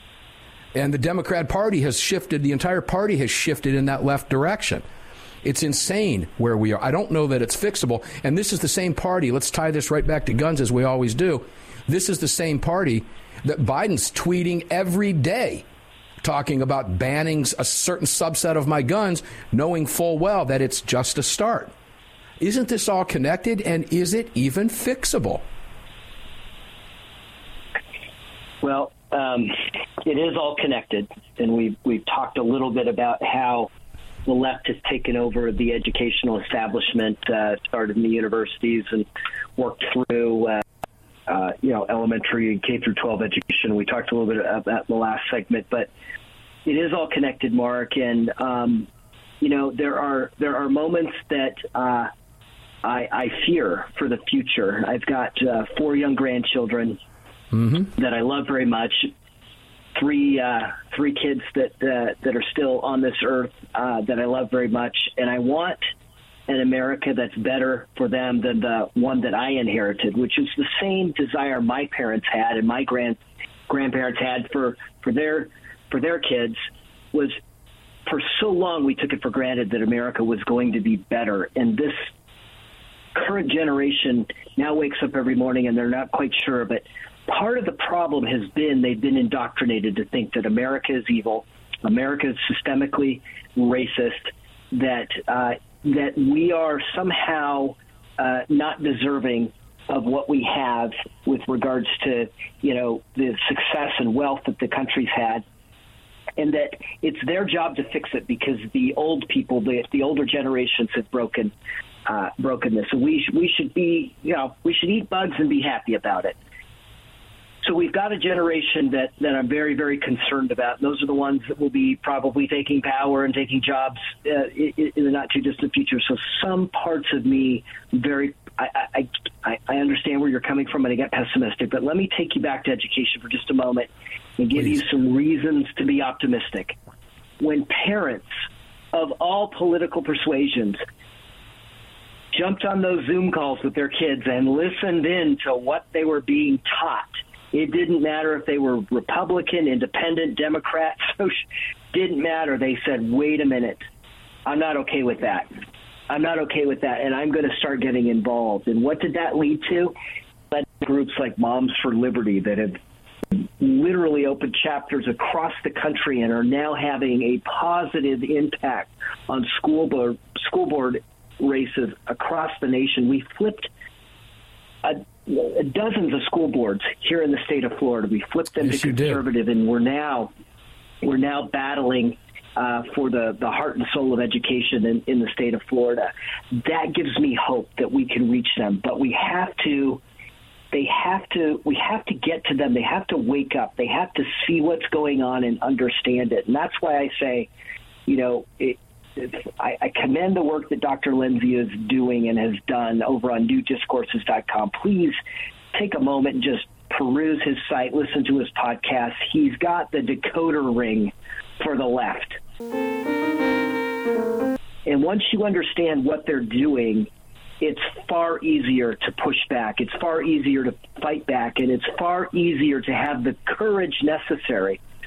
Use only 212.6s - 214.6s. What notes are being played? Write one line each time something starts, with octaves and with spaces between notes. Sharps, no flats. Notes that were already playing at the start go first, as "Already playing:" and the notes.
Already playing: A#3
C4 A4
D4 A#4
D#4
C4 A#4
A#4
A#3
A3
A#3
C4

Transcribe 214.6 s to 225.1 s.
And once you understand what they're doing, it's far easier to push back. It's far easier to fight back. And it's far easier to have the courage necessary